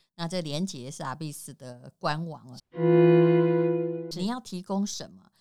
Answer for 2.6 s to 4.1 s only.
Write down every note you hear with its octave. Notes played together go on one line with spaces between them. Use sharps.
E3 F4 B4